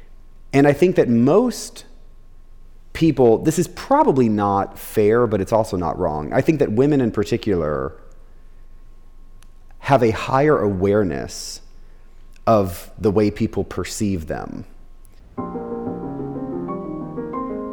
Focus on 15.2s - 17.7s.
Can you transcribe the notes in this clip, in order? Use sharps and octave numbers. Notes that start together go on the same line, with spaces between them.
A#1 C6
A#3
A#3
A#1
C#3
C#3
C4
F3
G3 C#6
D#3
D#2
A#3
C4 C6
G#3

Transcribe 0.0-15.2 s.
And I think that most people, this is probably not fair, but it's also not wrong. I think that women in particular have a higher awareness of the way people perceive them.